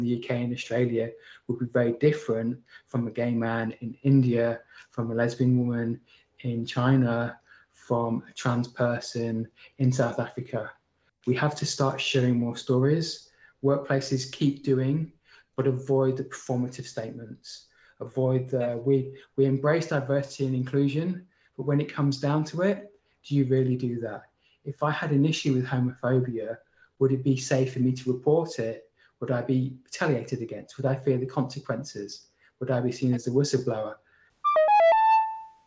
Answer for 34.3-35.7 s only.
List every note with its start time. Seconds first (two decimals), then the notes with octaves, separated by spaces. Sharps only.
34.44 D6
34.56 D#5
34.68 G#5
34.80 E5
34.92 A5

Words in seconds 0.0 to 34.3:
the UK and Australia would be very different from a gay man in India, from a lesbian woman in China, from a trans person in South Africa. We have to start sharing more stories workplaces keep doing, but avoid the performative statements. Avoid the we we embrace diversity and inclusion, but when it comes down to it, do you really do that? If I had an issue with homophobia, Would it be safe for me to report it? Would I be retaliated against? Would I fear the consequences? Would I be seen as a whistleblower?